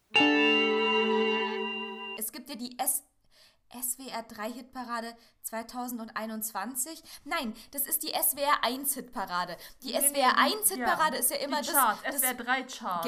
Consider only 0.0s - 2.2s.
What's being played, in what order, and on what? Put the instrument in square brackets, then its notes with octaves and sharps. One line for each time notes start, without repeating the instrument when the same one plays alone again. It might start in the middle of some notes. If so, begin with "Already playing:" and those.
[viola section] A3 G4 B5 [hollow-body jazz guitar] D4 F#5 G#5 [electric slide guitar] A4 [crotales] F7